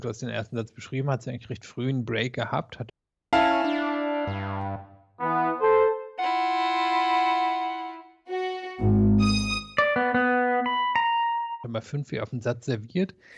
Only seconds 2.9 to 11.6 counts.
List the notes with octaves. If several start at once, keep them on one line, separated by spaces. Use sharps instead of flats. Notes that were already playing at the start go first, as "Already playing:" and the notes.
C#4 E4 F5 A5
D4
G2
E3 B3
A4 C5
E4 F4 F#5
F#4
G#1
D#6
D5
B3
B3
B5
A#5